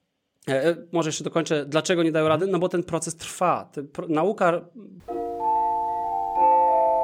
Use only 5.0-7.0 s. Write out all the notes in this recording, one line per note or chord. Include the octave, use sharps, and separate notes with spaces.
D4 F4 A#4 F5
A5
F5
F5
G5
D4 F4 C5 A5
F5
E5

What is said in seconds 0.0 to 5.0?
e, e, może jeszcze dokończę, dlaczego nie dają rady? No bo ten proces trwa. Nauka